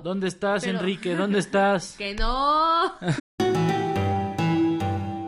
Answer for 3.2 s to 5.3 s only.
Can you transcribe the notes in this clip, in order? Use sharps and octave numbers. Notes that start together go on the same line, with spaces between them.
F#4
E3
G4
G2
E3
G2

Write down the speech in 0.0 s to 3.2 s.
¿Dónde estás, pero- Enrique? ¿Dónde estás? Que no.